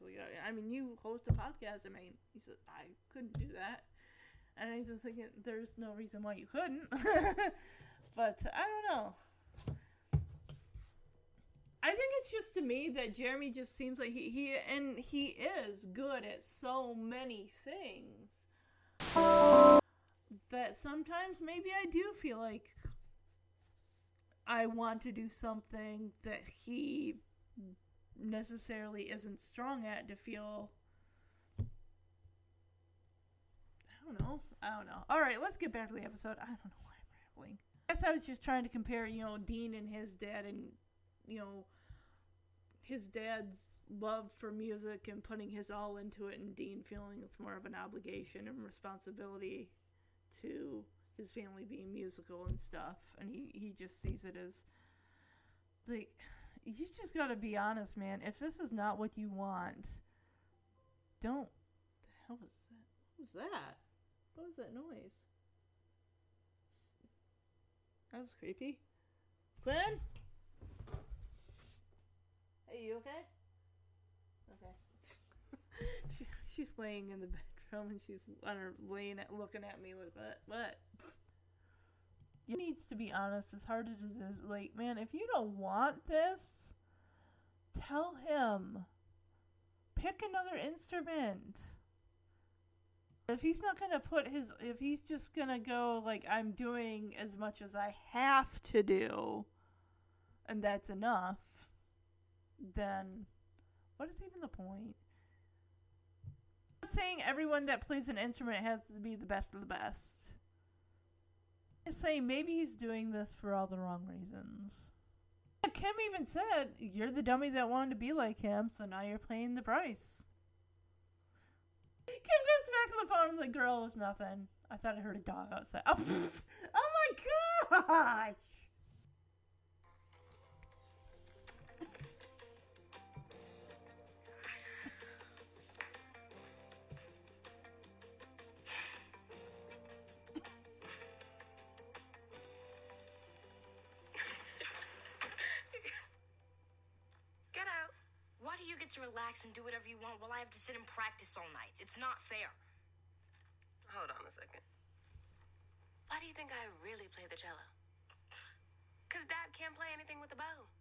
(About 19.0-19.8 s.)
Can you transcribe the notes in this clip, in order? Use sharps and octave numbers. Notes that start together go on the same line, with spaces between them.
G3 E4
D4
B2 C4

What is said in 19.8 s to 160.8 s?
that sometimes maybe I do feel like I want to do something that he necessarily isn't strong at to feel I don't know. I don't know. All right, let's get back to the episode. I don't know why I'm rambling. I guess I was just trying to compare, you know, Dean and his dad and you know his dad's love for music and putting his all into it and Dean feeling it's more of an obligation and responsibility to his family being musical and stuff, and he he just sees it as like you just got to be honest, man. If this is not what you want, don't. The hell was that? What was that? What was that noise? That was creepy. Gwen? Hey, you okay? Okay. she, she's laying in the bedroom and she's on her laying at looking at me like that. What? You needs to be honest. As hard as it is, like man, if you don't want this, tell him. Pick another instrument. If he's not gonna put his, if he's just gonna go like I'm doing as much as I have to do, and that's enough, then what is even the point? saying everyone that plays an instrument has to be the best of the best. Just saying maybe he's doing this for all the wrong reasons. Kim even said, You're the dummy that wanted to be like him, so now you're paying the price. Kim goes back to the phone and the girl was nothing. I thought I heard a dog outside. Oh, oh my gosh! Relax and do whatever you want while I have to sit and practice all night? It's not fair. Hold on a second. Why do you think I really play the cello? Because Dad can't play anything with a bow.